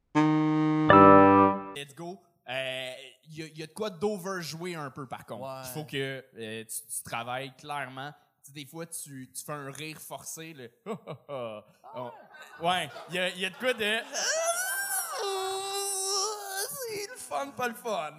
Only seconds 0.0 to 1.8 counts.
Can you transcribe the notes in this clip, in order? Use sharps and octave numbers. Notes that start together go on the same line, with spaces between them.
D#3
G2 G3 D5 E6